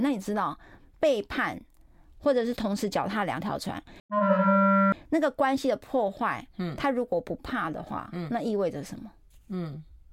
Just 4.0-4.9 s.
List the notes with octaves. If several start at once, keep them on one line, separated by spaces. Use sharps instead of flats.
G#3
G3
F#3
G3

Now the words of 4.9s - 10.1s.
那个关系的破坏，嗯，他如果不怕的话，嗯，那意味着什么？嗯，